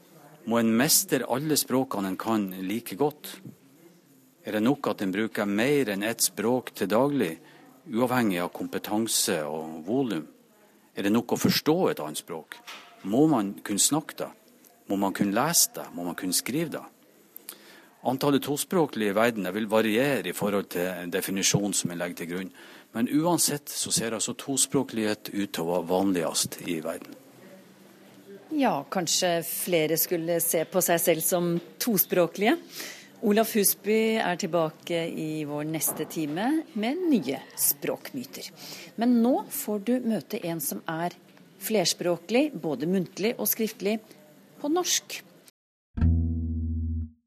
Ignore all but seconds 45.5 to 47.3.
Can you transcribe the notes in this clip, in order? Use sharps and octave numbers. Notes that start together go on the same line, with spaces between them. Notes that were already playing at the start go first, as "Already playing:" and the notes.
E2 A#3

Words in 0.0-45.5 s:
Må en mestre alle språkene en kan like godt? Er det nok at en bruker mer enn ett språk til daglig, uavhengig av kompetanse og volum? Er det nok å forstå et annet språk? Må man kunne snakke det? Må man kunne lese det? Må man kunne skrive det? Antallet tospråklige i verden vil variere i forhold til definisjonen som en legger til grunn. Men uansett så ser altså tospråklighet ut til å være vanligst i verden. Ja, kanskje flere skulle se på seg selv som tospråklige. Olaf Husby er tilbake i vår neste time med nye språkmyter. Men nå får du møte en som er flerspråklig, både muntlig og skriftlig, på norsk.